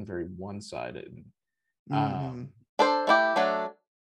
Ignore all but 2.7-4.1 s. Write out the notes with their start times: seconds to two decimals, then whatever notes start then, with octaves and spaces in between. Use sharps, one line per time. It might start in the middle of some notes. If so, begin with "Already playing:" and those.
2.79 D4 A4 C5
3.07 A3 E4 G4
3.36 F#3 A3 D4 A4